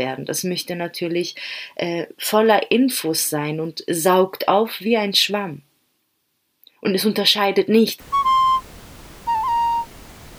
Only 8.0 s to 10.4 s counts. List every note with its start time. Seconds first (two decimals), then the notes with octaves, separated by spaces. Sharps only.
8.13 C#6
8.24 C6
9.27 A#5
9.35 A5
9.44 C6
9.48 A#5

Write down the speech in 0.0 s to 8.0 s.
werden, das möchte natürlich äh, voller Infos sein und saugt auf wie ein Schwamm. Und es unterscheidet nicht